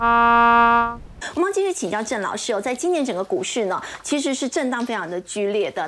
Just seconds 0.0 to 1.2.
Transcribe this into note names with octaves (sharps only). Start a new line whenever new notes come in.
A#3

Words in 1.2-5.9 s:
我们继续请教郑老师哦。在今年整个股市呢，其实是震荡非常的剧烈的。